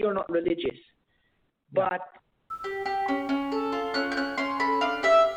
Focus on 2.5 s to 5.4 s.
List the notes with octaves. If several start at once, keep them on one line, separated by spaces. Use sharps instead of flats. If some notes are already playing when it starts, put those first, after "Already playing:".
Already playing: E6
G4
G4
C#4
C#4
A4
F4
C#4 F#6
G6
C#4 F#6
C#4 C6
A4 B5
D4 F5
G4 E5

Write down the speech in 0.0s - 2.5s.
you're not religious. Yeah. But